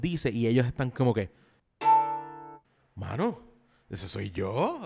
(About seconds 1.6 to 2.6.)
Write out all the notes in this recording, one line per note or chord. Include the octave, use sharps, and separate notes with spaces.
D3 E4 A4 A#4 A5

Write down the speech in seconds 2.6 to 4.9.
mano, ese soy yo,